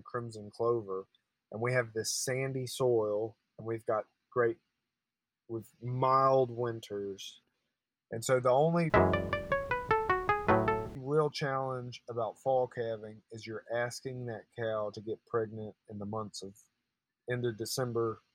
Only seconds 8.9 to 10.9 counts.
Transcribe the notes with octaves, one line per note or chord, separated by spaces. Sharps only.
F#2 E3 G#3 E5
D5
D5
C#5
B4
A4
F#4
G#4
A2 F#3 A3 B4
A4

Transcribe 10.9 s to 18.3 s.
real challenge about fall calving is you're asking that cow to get pregnant in the months of end of December